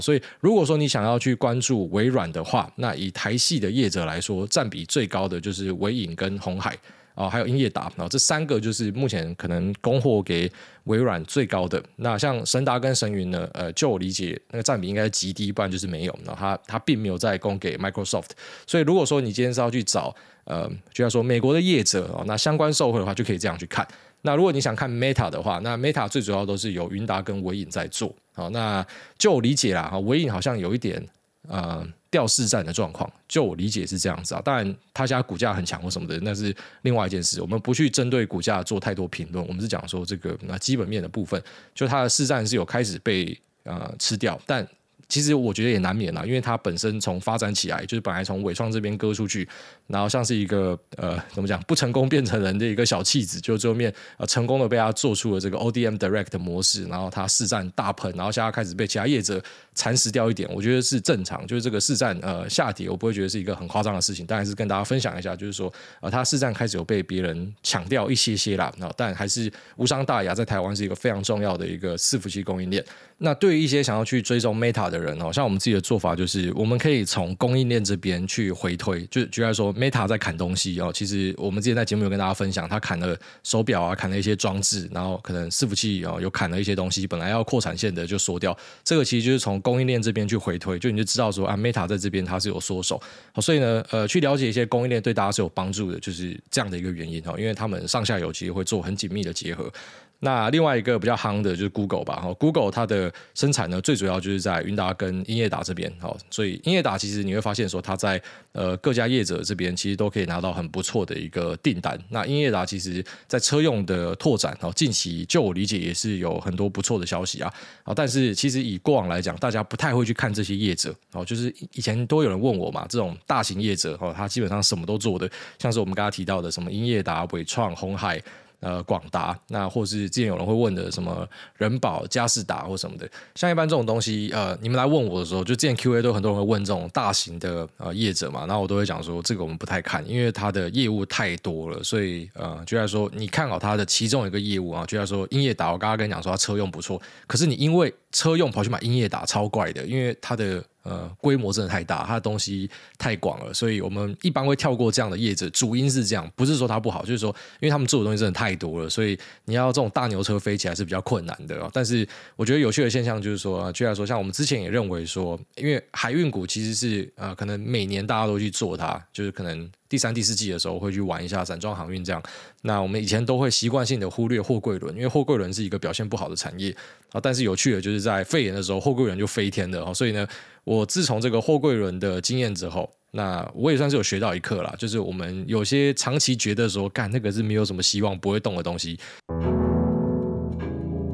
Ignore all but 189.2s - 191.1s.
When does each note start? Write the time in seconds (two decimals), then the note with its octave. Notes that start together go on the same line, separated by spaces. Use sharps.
189.29 E2
189.44 B2 F#3 A3
189.58 E2
189.73 B2 F#3 A3
189.88 E2
190.03 B2 F#3 A3
190.18 E2
190.33 B2 F#3 A3
190.48 E2
190.62 C#3 E3 G3
190.78 E2
190.93 C#3 E3 G3